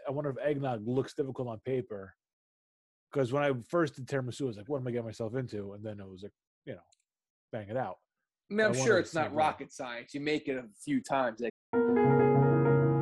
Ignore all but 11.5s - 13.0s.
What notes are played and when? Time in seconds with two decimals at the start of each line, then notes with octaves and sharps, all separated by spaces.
11.73 B3 A#4
11.88 B3
11.96 G#4
12.04 C#3
12.10 A#4
12.19 C#3 G#4
12.34 C#3
12.42 A#4
12.50 E3
12.65 C#3 A#4
12.81 E3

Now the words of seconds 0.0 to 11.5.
I wonder if eggnog looks difficult on paper. Because when I first did tiramisu, I was like, "What am I getting myself into?" And then it was like, you know, bang it out. I mean, I'm sure it's not rocket science. You make it a few times,